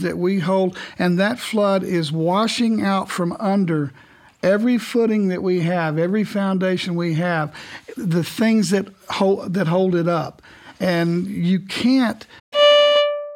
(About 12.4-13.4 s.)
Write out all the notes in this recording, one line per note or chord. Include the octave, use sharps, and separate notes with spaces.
D5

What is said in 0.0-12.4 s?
that we hold. And that flood is washing out from under every footing that we have, every foundation we have, the things that hold, that hold it up. And you can't